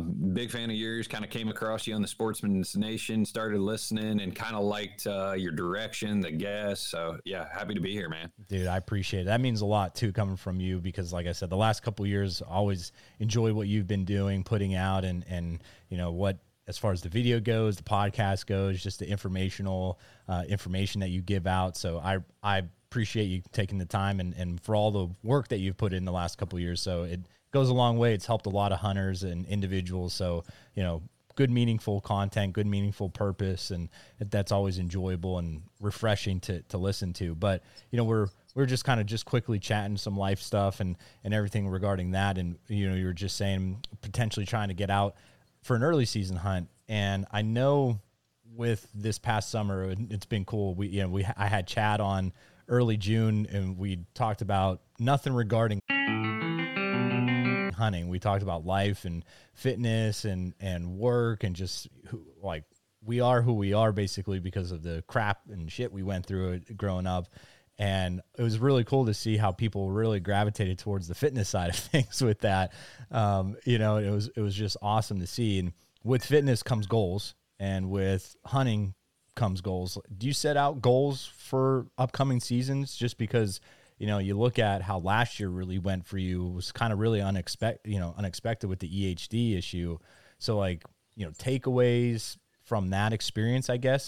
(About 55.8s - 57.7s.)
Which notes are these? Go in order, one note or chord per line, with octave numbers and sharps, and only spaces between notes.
C#4
A2
A3
E3
C4
G3
B2
B2
C4
G3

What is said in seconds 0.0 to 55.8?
big fan of yours. Kind of came across you on the Sportsman's Nation, started listening, and kind of liked uh, your direction, the guests. So yeah, happy to be here, man. Dude, I appreciate it. That means a lot too, coming from you, because like I said, the last couple years, always enjoy what you've been doing, putting out, and and you know what as far as the video goes, the podcast goes, just the informational uh, information that you give out. So I I appreciate you taking the time and, and for all the work that you've put in the last couple years. So it goes a long way. It's helped a lot of hunters and individuals. So, you know, good meaningful content, good meaningful purpose, and that's always enjoyable and refreshing to to listen to. But you know, we're we're just kind of just quickly chatting some life stuff and and everything regarding that, and you know, you're just saying potentially trying to get out for an early season hunt, and I know with this past summer, it's been cool. We you know we I had Chad on early June and we talked about nothing regarding